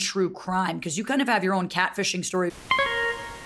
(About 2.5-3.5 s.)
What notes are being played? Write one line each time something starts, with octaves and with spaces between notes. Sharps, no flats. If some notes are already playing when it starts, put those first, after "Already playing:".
C6
C#5
A#4